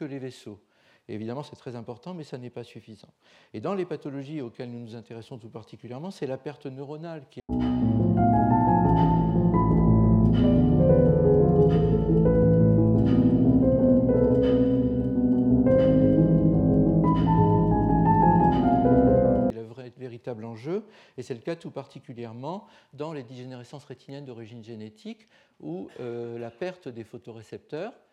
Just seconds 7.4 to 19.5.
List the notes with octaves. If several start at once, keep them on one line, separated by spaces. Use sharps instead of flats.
B1
B1
A2
F3
B1 F5
B1 G#5
A2 A5
F3 G#5
A1 A5
A1
A2
F3
A1 B5
A1
A2
F3
E2
E2
D5
D3
F3
C5
E2 B4
E2 A4
D3 G#4
F3 F4
A1 G#4
A1 A4
A2 A4
E3 A4
A1 B4
A1
A2
E3
C2
B2
B2
C2
C2 C5
B2 C5
B2
B4
C2 A4
A4
C2 B4
B2
B2
C2
C2
B2
B2
C2
G#1 C5
G#1
G#2
E3
G#1
G#1
G#2
E3
A1 B5
A1
A5
G#2
F3
A1 G#5
A1 G#5
G#2 A5
F3 G#5
C2 G#5
B2
F5
B2
B4
C2
C2 C5
B2 D5